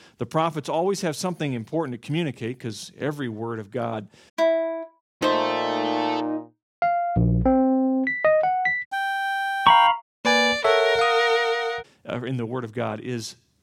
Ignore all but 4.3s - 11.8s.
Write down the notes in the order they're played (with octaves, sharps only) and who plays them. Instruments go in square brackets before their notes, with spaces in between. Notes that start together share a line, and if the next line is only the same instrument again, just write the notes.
[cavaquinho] E4
[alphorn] A#2 [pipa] F3 C5 [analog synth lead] D#4 [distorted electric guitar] A4 E5
[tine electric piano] F5
A#1
C4
B6
D#5
F#5
B6
[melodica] G5
[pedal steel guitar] F5 B5 C#6 [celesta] A#5
[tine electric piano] A#3 B4 G#5 [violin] D5
[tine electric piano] A4 C#5 E5 [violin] A#4 F#5
[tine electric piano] F5 D#6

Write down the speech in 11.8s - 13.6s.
uh, in the word of God, is